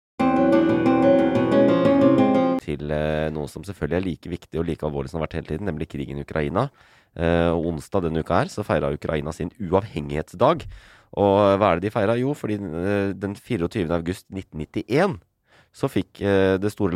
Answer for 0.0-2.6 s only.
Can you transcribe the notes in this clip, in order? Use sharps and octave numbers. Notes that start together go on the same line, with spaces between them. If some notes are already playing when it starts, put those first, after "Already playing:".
E2 C4
F#3
E2 D4
B2
E2 C4
F#3
E2
B2
G#3 C#4
F3
E2 C#4
C3
G#3 C4
F3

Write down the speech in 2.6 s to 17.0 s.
til uh, noe som selvfølgelig er like viktig og like alvorlig som det har vært hele tiden, nemlig krigen i Ukraina. Uh, og onsdag denne uka her så feira Ukraina sin uavhengighetsdag. Og hva er det de feira? Jo, fordi den 24. august 1991 så fikk det store